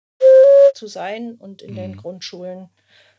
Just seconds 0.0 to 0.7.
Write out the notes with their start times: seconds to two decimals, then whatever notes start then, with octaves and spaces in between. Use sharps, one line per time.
0.22 C5
0.44 C#5